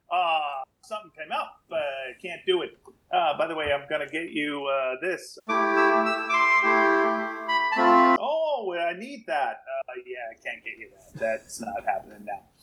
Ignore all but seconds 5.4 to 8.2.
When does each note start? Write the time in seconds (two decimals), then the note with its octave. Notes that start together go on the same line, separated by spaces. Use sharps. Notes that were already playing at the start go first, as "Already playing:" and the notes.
5.49 A3 E4 G4 D6
5.76 E6
6.06 E6
6.29 D6
6.34 C6
6.62 A3 E4 G4
7.49 B5
7.72 A5
7.76 A3 C4 F4 B5